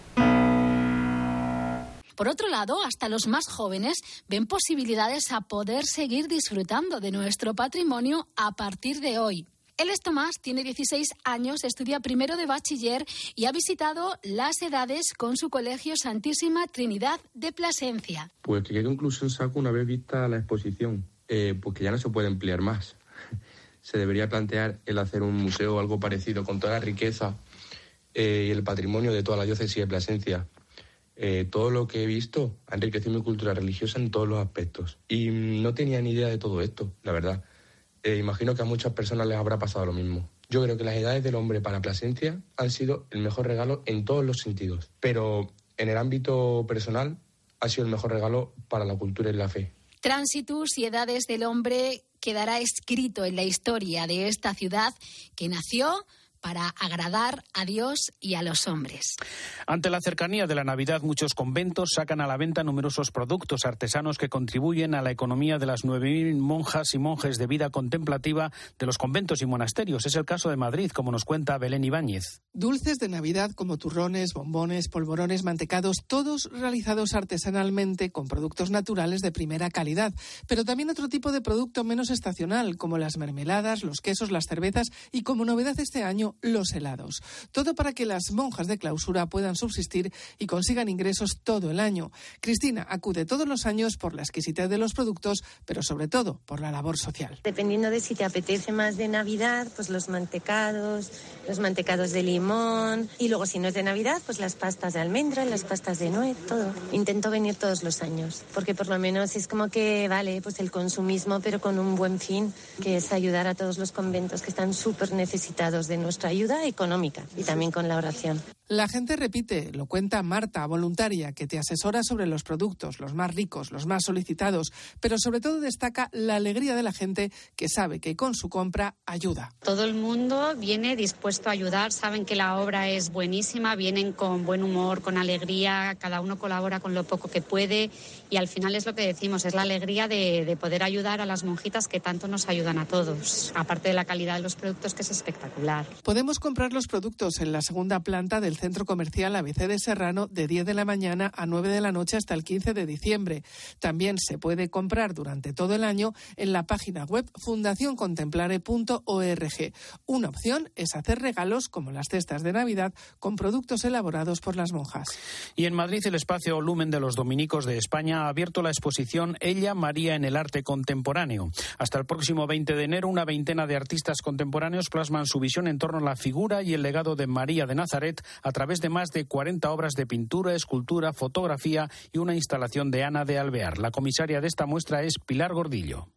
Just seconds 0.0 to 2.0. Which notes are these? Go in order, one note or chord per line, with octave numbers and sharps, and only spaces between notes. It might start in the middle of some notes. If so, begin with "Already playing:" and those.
B1 B3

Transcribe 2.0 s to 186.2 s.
Por otro lado, hasta los más jóvenes ven posibilidades a poder seguir disfrutando de nuestro patrimonio a partir de hoy. Él es Tomás, tiene 16 años, estudia primero de bachiller y ha visitado las edades con su colegio Santísima Trinidad de Plasencia. Pues qué conclusión saco una vez vista la exposición, eh, pues que ya no se puede emplear más. se debería plantear el hacer un museo o algo parecido con toda la riqueza eh, y el patrimonio de toda la diócesis de Plasencia. Eh, todo lo que he visto ha enriquecido mi cultura religiosa en todos los aspectos. Y no tenía ni idea de todo esto, la verdad. Eh, imagino que a muchas personas les habrá pasado lo mismo. Yo creo que las edades del hombre para Plasencia han sido el mejor regalo en todos los sentidos, pero en el ámbito personal ha sido el mejor regalo para la cultura y la fe. Tránsitus y edades del hombre quedará escrito en la historia de esta ciudad que nació para agradar a Dios y a los hombres. Ante la cercanía de la Navidad, muchos conventos sacan a la venta numerosos productos artesanos que contribuyen a la economía de las 9.000 monjas y monjes de vida contemplativa de los conventos y monasterios. Es el caso de Madrid, como nos cuenta Belén Ibáñez. Dulces de Navidad como turrones, bombones, polvorones, mantecados, todos realizados artesanalmente con productos naturales de primera calidad, pero también otro tipo de producto menos estacional, como las mermeladas, los quesos, las cervezas y como novedad este año los helados. Todo para que las monjas de clausura puedan subsistir y consigan ingresos todo el año. Cristina acude todos los años por la exquisitez de los productos, pero sobre todo por la labor social. Dependiendo de si te apetece más de Navidad, pues los mantecados, los mantecados de limón y luego si no es de Navidad, pues las pastas de almendra, las pastas de nuez, todo. Intento venir todos los años, porque por lo menos es como que vale, pues el consumismo, pero con un buen fin, que es ayudar a todos los conventos que están súper necesitados de nuestra ayuda económica y también con la oración. La gente repite, lo cuenta Marta, voluntaria, que te asesora sobre los productos, los más ricos, los más solicitados, pero sobre todo destaca la alegría de la gente que sabe que con su compra ayuda. Todo el mundo viene dispuesto a ayudar, saben que la obra es buenísima, vienen con buen humor, con alegría, cada uno colabora con lo poco que puede y al final es lo que decimos, es la alegría de, de poder ayudar a las monjitas que tanto nos ayudan a todos, aparte de la calidad de los productos que es espectacular. Podemos comprar los productos en la segunda planta del centro comercial ABC de Serrano de 10 de la mañana a 9 de la noche hasta el 15 de diciembre. También se puede comprar durante todo el año en la página web fundacioncontemplare.org. Una opción es hacer regalos como las cestas de Navidad con productos elaborados por las monjas. Y en Madrid el espacio Lumen de los Dominicos de España ha abierto la exposición Ella María en el arte contemporáneo. Hasta el próximo 20 de enero una veintena de artistas contemporáneos plasman su visión en torno a la figura y el legado de María de Nazaret a través de más de 40 obras de pintura, escultura, fotografía y una instalación de Ana de Alvear. La comisaria de esta muestra es Pilar Gordillo.